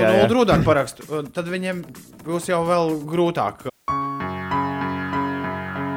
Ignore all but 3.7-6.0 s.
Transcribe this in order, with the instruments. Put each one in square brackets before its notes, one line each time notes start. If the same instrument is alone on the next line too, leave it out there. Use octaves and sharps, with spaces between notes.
[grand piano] C#3 C#6
F#2
C#3 B5
F#2
C#3 B5
F#2
C#3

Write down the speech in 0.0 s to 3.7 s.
jā, un jā. Ulu Rudāku parakstu. Un Tad viņiem būs jau vēl grūtāk